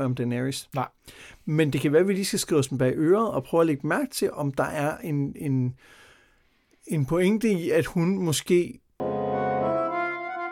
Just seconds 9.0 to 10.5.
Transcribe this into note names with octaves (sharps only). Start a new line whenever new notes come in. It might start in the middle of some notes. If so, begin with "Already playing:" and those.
Already playing: F2 C#3 F3 G#3 B3
F#4 F#5
E4 E5
F4 F5
F5
F#5
F4 F5